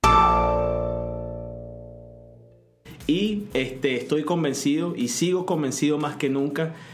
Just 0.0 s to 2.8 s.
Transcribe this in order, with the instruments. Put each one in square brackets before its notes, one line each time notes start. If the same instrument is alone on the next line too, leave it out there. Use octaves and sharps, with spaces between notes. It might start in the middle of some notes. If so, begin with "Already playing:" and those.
[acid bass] A#1 [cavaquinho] A4 D6